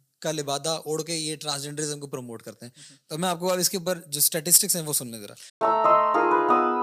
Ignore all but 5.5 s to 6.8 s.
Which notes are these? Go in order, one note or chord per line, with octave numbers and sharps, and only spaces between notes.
A3 A#5 E6
D#5 C6 E6
D#4 F4 G#4 A#4
B4
B3 D#6 E6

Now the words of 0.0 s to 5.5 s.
کا لبادہ اوڑھ کے یہ ٹرانسجینڈرزم کو پروموٹ کرتے ہیں۔ تو میں آپ کو اب اس کے اوپر جو اسٹیٹسٹکس ہیں وہ سننے ذرا